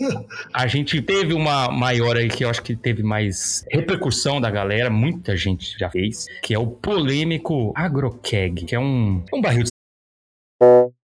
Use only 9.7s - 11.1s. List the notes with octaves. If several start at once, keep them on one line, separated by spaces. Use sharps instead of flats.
B2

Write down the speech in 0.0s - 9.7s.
A gente teve uma maior aí que eu acho que teve mais repercussão da galera, muita gente já fez, que é o polêmico Agrokeg, que é um, um barril de